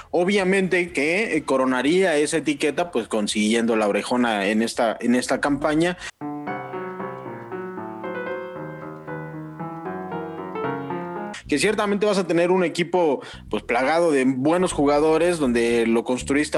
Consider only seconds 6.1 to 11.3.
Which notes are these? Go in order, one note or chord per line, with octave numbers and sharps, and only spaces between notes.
D3
C2 F#5
F#3
C2
A#2
F#3
A2
F#3 C5
B4
F#3 C5
D#2
D#2
D#2 B4
D#3
E3
F#2
E3 A#4
F#2
A4
C#3 A#4
F3
G#3